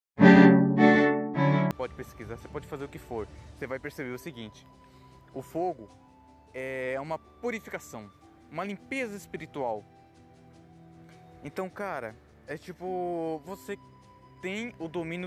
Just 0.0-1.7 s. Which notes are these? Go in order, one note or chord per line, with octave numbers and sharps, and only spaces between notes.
C#3 F#3 A3 D4 G4
A3 D4 F#4 A4
D3 F#3 C#4 E4